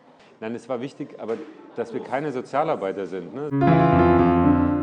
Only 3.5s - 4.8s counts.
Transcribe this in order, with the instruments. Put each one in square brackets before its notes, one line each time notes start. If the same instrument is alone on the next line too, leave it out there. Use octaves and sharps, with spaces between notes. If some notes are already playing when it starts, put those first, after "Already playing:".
Already playing: [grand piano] C#3
F4
E3 E4
F4
F2
F4
F2 F4
D3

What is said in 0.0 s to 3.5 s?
nein, es war wichtig, aber dass wir keine Sozialarbeiter sind, ne?